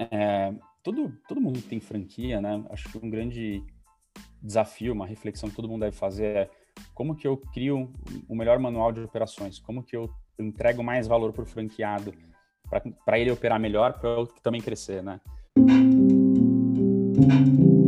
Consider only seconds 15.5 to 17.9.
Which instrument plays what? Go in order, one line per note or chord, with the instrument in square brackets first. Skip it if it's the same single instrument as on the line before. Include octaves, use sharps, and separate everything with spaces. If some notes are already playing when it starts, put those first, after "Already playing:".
[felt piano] A#2 C4
G3
A#2
G3
C#3 C4
E3 G3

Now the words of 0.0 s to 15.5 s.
É, todo, todo mundo tem franquia, né? Acho que um grande desafio, uma reflexão que todo mundo deve fazer é como que eu crio o melhor manual de operações, como que eu entrego mais valor para o franqueado, para ele operar melhor, para eu também crescer, né?